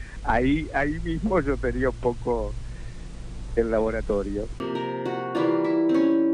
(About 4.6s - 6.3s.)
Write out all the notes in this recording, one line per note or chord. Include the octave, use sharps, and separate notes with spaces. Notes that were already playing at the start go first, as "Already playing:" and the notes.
Already playing: C3 F3 A#3
A#4
F#4
E3 G3 A#3 F4
E4
C4
C#4